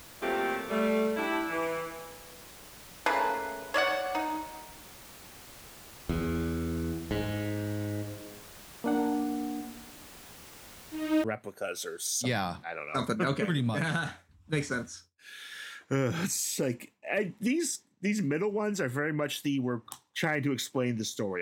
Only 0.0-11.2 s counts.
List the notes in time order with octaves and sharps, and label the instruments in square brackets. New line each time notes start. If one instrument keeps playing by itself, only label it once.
[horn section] A#2 F#3 A3 C4 F4 G4
G3 A3
D4 E4 G4
E3
[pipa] C#3 A3 A#3 B4
C#5 D5 E5 F#5
D#4
[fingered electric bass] E2
G#2
[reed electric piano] A#3 D4 F#5
[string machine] D#4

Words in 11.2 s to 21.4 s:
replicas or something. Yeah. I don't know. Something. Okay, Pretty much. makes sense. Ugh, it's like I, these these middle ones are very much the we're trying to explain the story